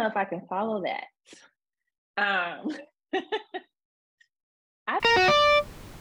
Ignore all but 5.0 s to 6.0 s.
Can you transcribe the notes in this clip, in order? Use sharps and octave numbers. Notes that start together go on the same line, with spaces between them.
A#4
F#4
D5